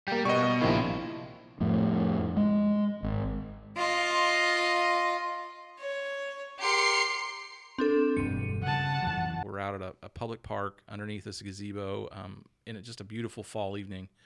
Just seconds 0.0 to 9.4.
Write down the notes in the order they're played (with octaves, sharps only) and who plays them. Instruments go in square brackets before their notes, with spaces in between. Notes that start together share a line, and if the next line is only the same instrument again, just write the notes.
[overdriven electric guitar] G3 [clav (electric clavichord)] A#3 G5
[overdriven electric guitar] B2 [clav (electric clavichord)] G3 B3 [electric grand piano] D#5 C#6
[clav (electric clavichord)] F5
[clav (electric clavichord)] A#1 C3 D#3 [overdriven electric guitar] D4 F4 [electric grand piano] E4
[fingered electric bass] F2 A2
G#3
G#1
[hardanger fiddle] F4 D#5
[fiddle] C#5
[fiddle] G4 A#4 [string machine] C6 C7 C#7
[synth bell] C4 D4 A4
[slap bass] E1 G2 G3 [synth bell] C#7 D#7
[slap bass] C#3 [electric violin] F#5 A5
[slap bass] F2 E3 F#3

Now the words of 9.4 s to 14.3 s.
We're out at a, a public park underneath this gazebo um, in just a beautiful fall evening